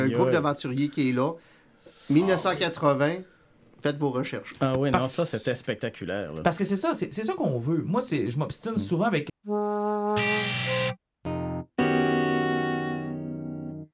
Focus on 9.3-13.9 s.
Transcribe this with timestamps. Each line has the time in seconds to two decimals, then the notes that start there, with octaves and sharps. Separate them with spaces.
9.45 G#3
10.17 B1 G4
10.66 C5
11.25 F2 C3 D#4
11.79 F#2 D#3 B3 C#4 F#4 G4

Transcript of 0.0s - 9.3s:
un groupe d'aventuriers qui est là. 1980, faites vos recherches. Ah oui, non, ça c'était spectaculaire. là. Parce que c'est ça, c'est c'est ça qu'on veut. Moi, c'est, je m'obstine souvent avec.